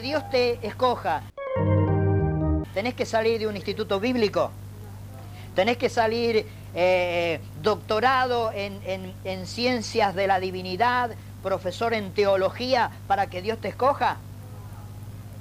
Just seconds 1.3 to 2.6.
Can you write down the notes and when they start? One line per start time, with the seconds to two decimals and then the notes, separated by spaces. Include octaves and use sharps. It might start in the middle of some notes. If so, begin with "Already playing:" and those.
1.38 C#5
1.47 C5
1.56 G2 D#3 A#4
1.67 C5
1.78 A#4
1.88 G2 D#3 G4
2.19 D#2 D#3
2.41 D#4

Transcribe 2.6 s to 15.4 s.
tenés que salir de un instituto bíblico, tenés que salir eh, doctorado en, en ciencias de la divinidad, profesor en teología para que Dios te escoja.